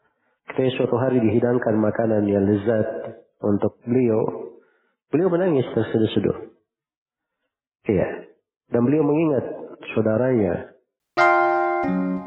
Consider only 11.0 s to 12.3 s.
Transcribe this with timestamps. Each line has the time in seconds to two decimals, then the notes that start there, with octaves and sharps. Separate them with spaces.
11.17 F4 D#5 F5 G5 A5 C6
11.84 F#3 C#4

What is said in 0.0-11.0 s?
ketika suatu hari dihidangkan makanan yang lezat untuk beliau, beliau menangis terseduh-seduh. Iya. Dan beliau mengingat saudaranya